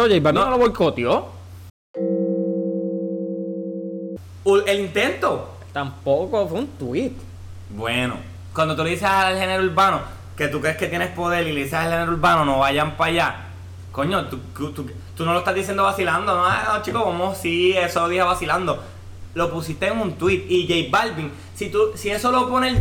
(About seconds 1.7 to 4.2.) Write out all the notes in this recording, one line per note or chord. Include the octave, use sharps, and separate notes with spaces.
F#3 G3 E4 A#4 C5